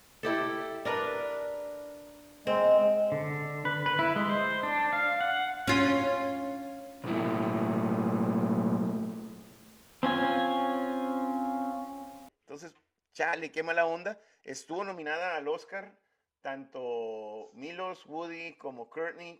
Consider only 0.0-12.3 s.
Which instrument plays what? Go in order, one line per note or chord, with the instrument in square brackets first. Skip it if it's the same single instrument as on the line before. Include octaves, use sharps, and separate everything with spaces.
[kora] E4 G4 A4
D4 A#4 B4
[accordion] G#3 [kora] C4
[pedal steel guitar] D3
B4
B4
E4
G#3
C5
D4
F5
F#5
[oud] C#4 F4
[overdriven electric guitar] B1 A2
[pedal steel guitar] C4 C#4 F4 G#5